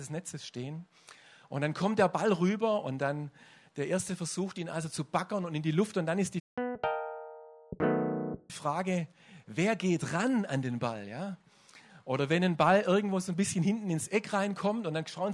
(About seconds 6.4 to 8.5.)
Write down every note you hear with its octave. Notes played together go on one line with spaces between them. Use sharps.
B3
A#4 D#5 F5 G5 A5
D#3 F#3 A3 B3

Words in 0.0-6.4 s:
des Netzes stehen. Und dann kommt der Ball rüber und dann der erste versucht ihn also zu backern und in die Luft und dann ist die